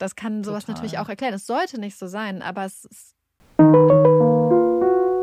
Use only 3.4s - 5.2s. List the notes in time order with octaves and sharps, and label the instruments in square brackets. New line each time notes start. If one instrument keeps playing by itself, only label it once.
[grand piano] D#3 [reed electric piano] D#4
[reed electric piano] B4
[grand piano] D#3 [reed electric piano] C#5
[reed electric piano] B4
[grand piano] A#3
F4
F#4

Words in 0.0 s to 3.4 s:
Das kann sowas Total. natürlich auch erklären. Es sollte nicht so sein, aber es